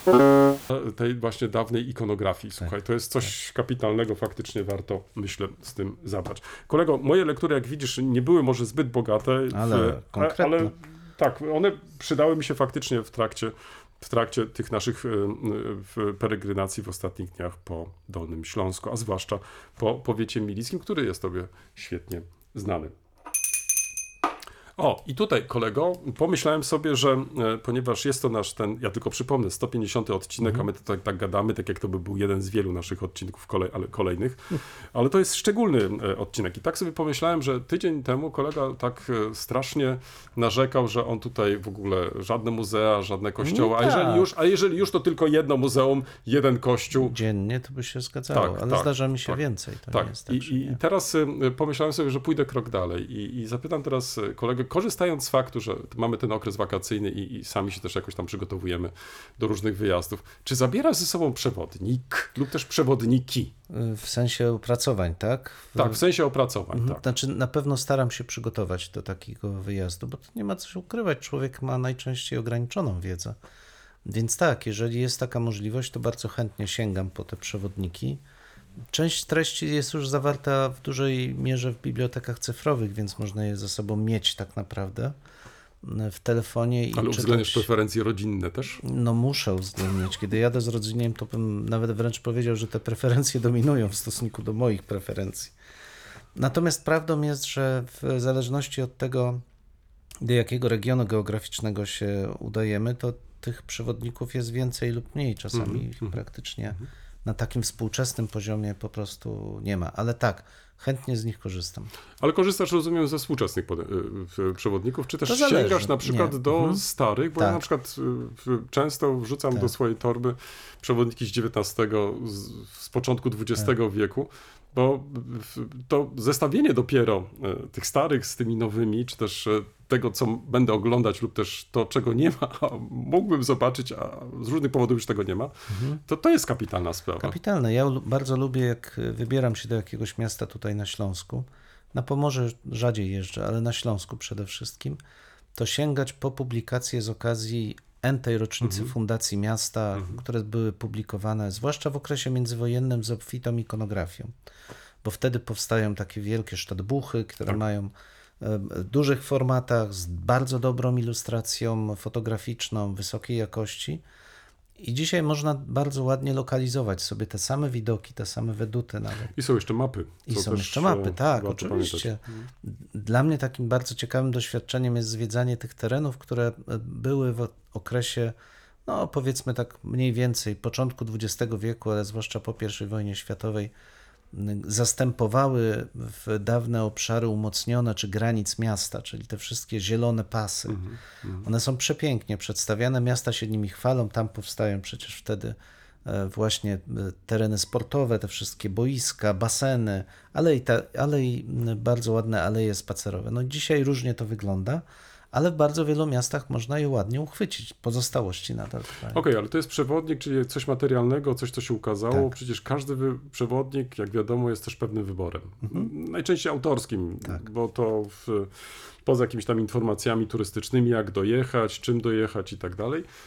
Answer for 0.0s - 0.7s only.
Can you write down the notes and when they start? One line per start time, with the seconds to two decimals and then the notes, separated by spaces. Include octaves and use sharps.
0.07 F#3
0.13 B2
0.19 C#3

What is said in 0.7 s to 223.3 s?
tej właśnie dawnej ikonografii. Słuchaj, to jest coś kapitalnego, faktycznie warto, myślę, z tym zabrać. Kolego, moje lektury, jak widzisz, nie były może zbyt bogate, Ale w, konkretne. ale tak, one przydały mi się faktycznie w trakcie, w trakcie tych naszych e, w peregrinacji w ostatnich dniach po Dolnym Śląsku, a zwłaszcza po powiecie milickim, który jest tobie świetnie znany. O, i tutaj, kolego, pomyślałem sobie, że e, ponieważ jest to nasz ten, ja tylko przypomnę, 150 odcinek, a my to tak, tak gadamy, tak jak to by był jeden z wielu naszych odcinków kolej, ale kolejnych, ale to jest szczególny e, odcinek. I tak sobie pomyślałem, że tydzień temu kolega tak e, strasznie narzekał, że on tutaj w ogóle żadne muzea, żadne kościoły, a jeżeli tak. już, a jeżeli już, to tylko jedno muzeum, jeden kościół. Dziennie to by się zgadzało, Tak, ale tak, zdarza mi się tak. więcej. To Tak, tak, i, i teraz pomyślałem sobie, że pójdę krok dalej i, i zapytam teraz kolegę, korzystając z faktu, że mamy ten okres wakacyjny i, i sami się też jakoś tam przygotowujemy do różnych wyjazdów, czy zabierasz ze sobą przewodnik lub też przewodniki? W sensie opracowań, tak? W- Tak, w sensie opracowań, Mhm. tak. Znaczy, na pewno staram się przygotować do takiego wyjazdu, bo to nie ma co się ukrywać. Człowiek ma najczęściej ograniczoną wiedzę. Więc tak, jeżeli jest taka możliwość, to bardzo chętnie sięgam po te przewodniki. Część treści jest już zawarta w dużej mierze w bibliotekach cyfrowych, więc można je ze sobą mieć tak naprawdę w telefonie i Ale uwzględniasz czytać. preferencje rodzinne też? No muszę uwzględniać. Kiedy jadę z rodziniem, to bym nawet wręcz powiedział, że te preferencje dominują w stosunku do moich preferencji. Natomiast prawdą jest, że w zależności od tego, do jakiego regionu geograficznego się udajemy, to tych przewodników jest więcej lub mniej. Czasami ich praktycznie na takim współczesnym poziomie po prostu nie ma. Ale tak, chętnie z nich korzystam. Ale korzystasz, rozumiem, ze współczesnych przewodników, czy też sięgasz na przykład Nie. do Mhm. starych, bo ja Tak. na przykład y, często wrzucam do Tak. swojej torby przewodniki z XIX, z, z początku XX Tak. wieku, bo w- to zestawienie dopiero y, tych starych z tymi nowymi, czy też y, tego, co będę oglądać lub też to, czego nie ma, a mógłbym zobaczyć, a z różnych powodów już tego nie ma, to to jest kapitalna sprawa. Kapitalne. Ja bardzo lubię, jak wybieram się do jakiegoś miasta tutaj na Śląsku. Na Pomorze rzadziej jeżdżę, ale na Śląsku przede wszystkim. To sięgać po publikacje z okazji entej rocznicy Fundacji Miasta, które były publikowane, zwłaszcza w okresie międzywojennym z obfitą ikonografią. Bo wtedy powstają takie wielkie sztadbuchy, które mają e, w dużych formatach, z bardzo dobrą ilustracją fotograficzną, wysokiej jakości. I dzisiaj można bardzo ładnie lokalizować sobie te same widoki, te same weduty nawet. I są jeszcze mapy. I są jeszcze mapy, tak, oczywiście. pamiętać. Dla mnie takim bardzo ciekawym doświadczeniem jest zwiedzanie tych terenów, które e, były w okresie, no powiedzmy tak mniej więcej, początku XX wieku, ale zwłaszcza po I wojnie światowej, zastępowały w dawne obszary umocnione czy granic miasta, czyli te wszystkie zielone pasy. One są przepięknie przedstawiane, miasta się nimi chwalą, tam powstają przecież wtedy e, właśnie e, tereny sportowe, te wszystkie boiska, baseny, ale i, ta, ale i bardzo ładne aleje spacerowe. No dzisiaj różnie to wygląda, ale w bardzo wielu miastach można je ładnie uchwycić. Pozostałości nadal trwają. Okej, ale to jest przewodnik, czyli coś materialnego, coś, co się ukazało. Tak. Przecież każdy przewodnik, jak wiadomo, jest też pewnym wyborem. Mhm. Najczęściej autorskim, Tak. bo to w, poza jakimiś tam informacjami turystycznymi, jak dojechać, czym dojechać i tak dalej,